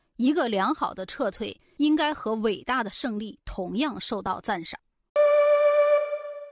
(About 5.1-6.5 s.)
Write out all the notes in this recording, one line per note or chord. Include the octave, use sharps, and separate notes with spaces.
D5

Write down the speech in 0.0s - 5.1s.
：“一个良好的撤退应该和伟大的胜利同样受到赞赏。”